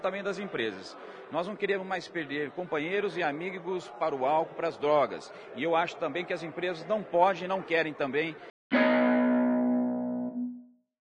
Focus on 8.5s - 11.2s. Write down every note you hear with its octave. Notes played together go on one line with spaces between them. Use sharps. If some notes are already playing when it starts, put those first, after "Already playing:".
B1 B3 C#5 D#5